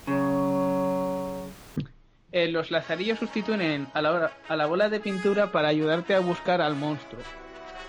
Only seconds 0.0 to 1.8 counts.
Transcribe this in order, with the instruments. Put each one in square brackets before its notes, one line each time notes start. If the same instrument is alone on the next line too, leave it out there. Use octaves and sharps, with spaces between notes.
[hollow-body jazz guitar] C#3 [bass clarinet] F#3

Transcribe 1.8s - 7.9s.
Eh, los lazarillos sustituyen a la, hora- a la bola de pintura para ayudarte a buscar al monstruo.